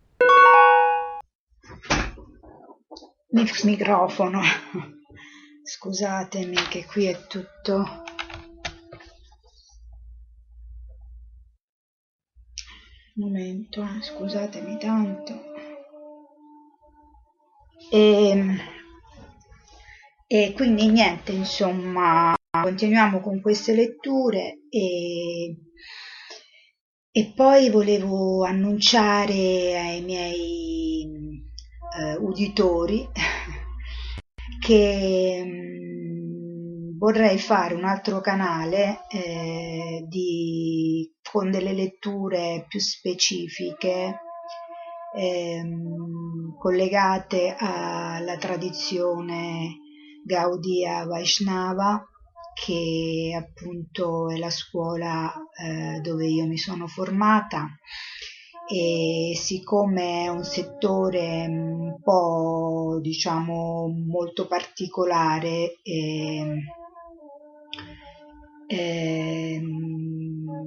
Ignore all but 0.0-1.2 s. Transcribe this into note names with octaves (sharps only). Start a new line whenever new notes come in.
B4
C#6
B4
A#5
G#5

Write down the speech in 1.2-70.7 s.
microfono. Scusatemi che qui è tutto momento, eh, scusatemi tanto. E, e quindi niente, insomma, continuiamo con queste letture e, e poi volevo annunciare ai miei eh, uditori che mh, vorrei fare un altro canale eh, di con delle letture più specifiche ehm, collegate alla tradizione Gaudiya Vaishnava che appunto è la scuola eh, dove io mi sono formata. E siccome è un settore un po' diciamo molto particolare eh, eh,